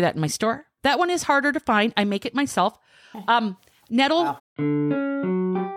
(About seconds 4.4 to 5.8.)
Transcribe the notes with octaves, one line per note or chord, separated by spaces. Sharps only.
D3
C#4
F#3
G4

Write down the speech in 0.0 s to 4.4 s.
that in my store. That one is harder to find. I make it myself. Um, nettle